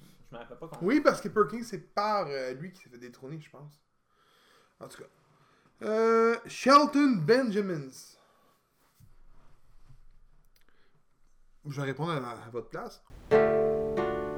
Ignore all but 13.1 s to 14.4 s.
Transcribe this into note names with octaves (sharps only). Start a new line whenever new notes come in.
D3 A3 F4 G4
D4 F4 F#4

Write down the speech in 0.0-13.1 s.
Je me rappelle pas. Oui, parce que Perkins, c'est par euh, lui qui s'est fait détrôner, je pense. En tout cas. Euh, Shelton Benjamins. Je vais répondre à, à votre place.